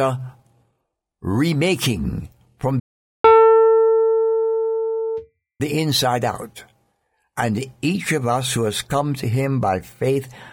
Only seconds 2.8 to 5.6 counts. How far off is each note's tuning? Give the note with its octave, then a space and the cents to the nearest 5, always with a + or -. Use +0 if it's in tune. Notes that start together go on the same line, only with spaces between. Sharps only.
A4 +30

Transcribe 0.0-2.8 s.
a remaking from